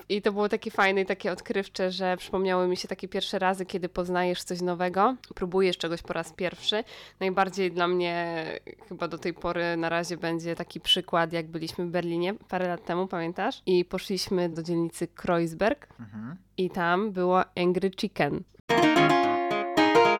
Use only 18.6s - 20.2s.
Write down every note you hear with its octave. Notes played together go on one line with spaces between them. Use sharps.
F2 A#3
F4
A#3 D#4
D#3 G#3 C#4 F4
C#4 F4
G#2
G#3
A#2 D#4 G#4
F4 A#4
G#3